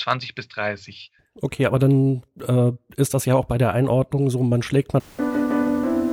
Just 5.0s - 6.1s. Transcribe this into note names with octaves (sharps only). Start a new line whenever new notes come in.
B3 D4
B3 D4
B3 D4
B3 D4
C4 E4